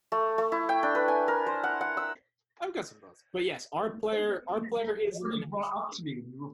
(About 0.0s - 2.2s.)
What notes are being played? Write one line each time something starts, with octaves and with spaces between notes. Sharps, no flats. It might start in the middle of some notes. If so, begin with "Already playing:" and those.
A3
A3
E4
G5
D4
B4
G#5
A#4
C5
F#5
F#5
E6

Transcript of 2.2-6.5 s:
I've got some thoughts. But yes, our player, our player is in brought up to me when we were